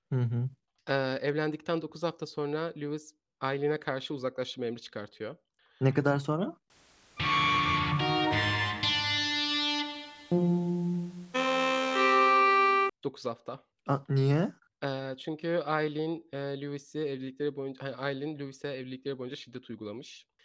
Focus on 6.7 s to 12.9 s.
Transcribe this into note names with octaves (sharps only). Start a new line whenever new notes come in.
D3 F3 C#6 D6
D#4 F#4 A#4
G#2 C6 A6
D4
F3
C4
G4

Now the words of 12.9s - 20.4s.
9 hafta. A, niye? Çünkü Aileen e, Lewis'i evlilikleri boyunca hani Aileen Lewis'e evlilikleri boyunca şiddet uygulamış.